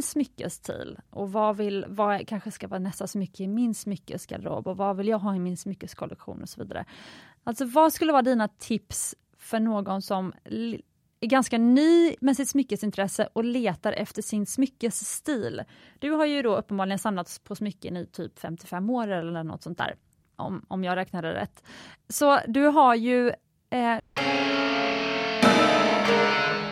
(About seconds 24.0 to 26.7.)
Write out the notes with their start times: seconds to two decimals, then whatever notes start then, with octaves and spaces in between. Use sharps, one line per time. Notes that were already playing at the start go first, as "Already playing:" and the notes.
24.17 C#3 A3 C4 C#4 F5
25.43 C#2 A#3 D4 D#4 E6
26.05 D3 G#3 D4 A#4